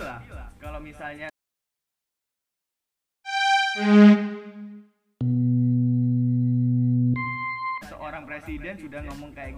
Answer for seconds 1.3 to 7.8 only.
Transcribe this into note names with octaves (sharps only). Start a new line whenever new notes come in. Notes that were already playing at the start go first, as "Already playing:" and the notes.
G5
G#3
B2
C6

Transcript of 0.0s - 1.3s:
lah kalau misalnya